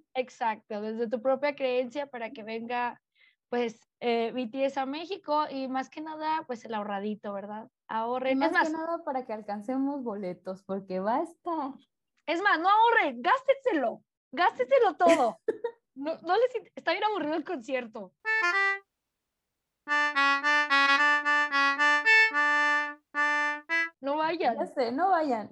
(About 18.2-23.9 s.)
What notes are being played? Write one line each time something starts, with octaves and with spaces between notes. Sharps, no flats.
A4
F4
G4
D4
C#4
D4
C#4
C#4
D4
D4
C#4
D4
A4
D4
D4
E4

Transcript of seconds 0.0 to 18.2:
Exacto, desde tu propia creencia para que venga pues eh, BTS a México y más que nada pues el ahorradito, ¿verdad? Ahorren. más, más que nada para que alcancemos boletos porque va a estar. Es más, no ahorren, gástenselo, gástenselo todo. No, no les está bien aburrido el concierto.